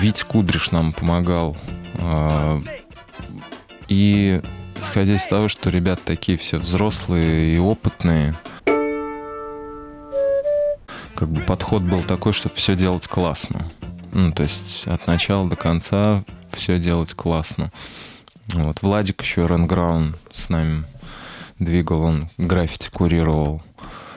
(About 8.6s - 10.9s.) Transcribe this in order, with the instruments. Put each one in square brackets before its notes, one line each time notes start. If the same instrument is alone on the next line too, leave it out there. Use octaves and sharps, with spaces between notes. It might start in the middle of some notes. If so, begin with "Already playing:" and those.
[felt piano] D4 A4 C#7
[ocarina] C#5
D5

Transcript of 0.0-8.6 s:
Вить Кудриш нам помогал. А, И исходя из того, что ребята такие все взрослые и опытные,